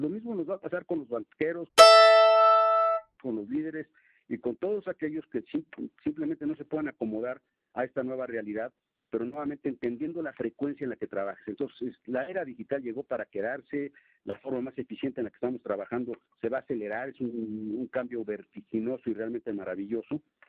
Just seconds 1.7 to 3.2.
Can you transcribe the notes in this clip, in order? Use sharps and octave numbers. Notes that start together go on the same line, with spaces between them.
A4 E5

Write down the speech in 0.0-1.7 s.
lo mismo nos va a pasar con los banqueros,